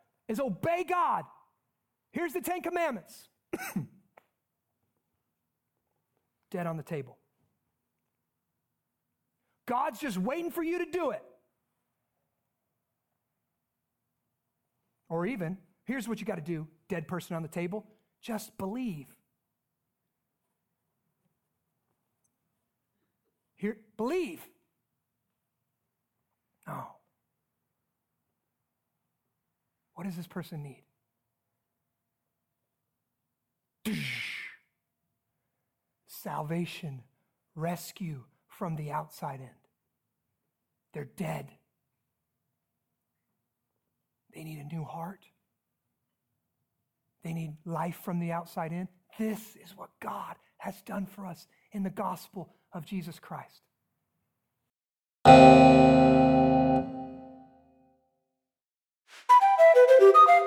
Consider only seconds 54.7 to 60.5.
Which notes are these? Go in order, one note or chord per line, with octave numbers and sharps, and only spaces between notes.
D#2 C3
B5
G5
E5
B4
C5
G4
D#6
F5